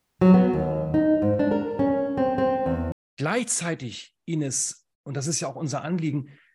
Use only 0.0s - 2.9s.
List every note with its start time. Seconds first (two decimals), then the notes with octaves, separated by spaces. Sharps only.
0.21 F#3
0.34 B3
0.53 D#2
0.94 D#4
1.22 G#2
1.39 D4
1.51 A#4
1.79 C#4
2.17 C4
2.38 C4
2.66 E2